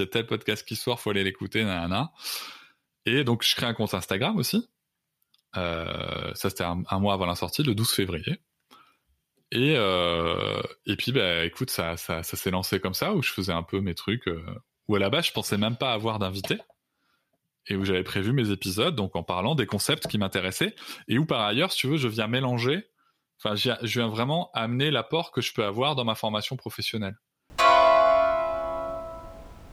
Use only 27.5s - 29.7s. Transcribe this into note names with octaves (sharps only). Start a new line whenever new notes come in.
C#4 F4 B4 E5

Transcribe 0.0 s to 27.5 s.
y a tel podcast qui sort, faut aller l'écouter, nanana. Et donc, je crée un compte Instagram aussi. Euh, ça, c'était un, mois avant la sortie, le 12 février. Et, euh, et puis, bah, écoute, ça, ça, ça s'est lancé comme ça, où je faisais un peu mes trucs, euh, où à la base, je pensais même pas avoir d'invité et où j'avais prévu mes épisodes, donc en parlant des concepts qui m'intéressaient, et où par ailleurs, si tu veux, je viens mélanger, enfin, je viens vraiment amener l'apport que je peux avoir dans ma formation professionnelle.